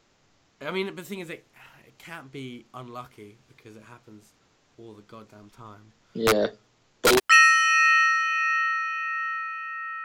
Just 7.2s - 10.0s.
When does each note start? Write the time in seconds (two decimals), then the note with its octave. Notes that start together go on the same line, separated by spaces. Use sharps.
7.30 E6 A#6 D#7 E7